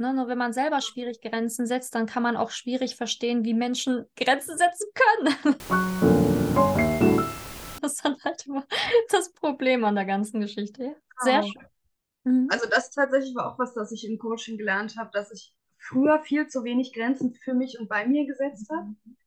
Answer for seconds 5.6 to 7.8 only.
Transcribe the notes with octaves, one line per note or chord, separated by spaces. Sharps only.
F#3 C#6 F#6
D#1 B1 F2 A#2 D3 A4
G1 C#5 G#5 C6
D#2 E5 C7
C2 A2 D3 E4 F#4 E7
E6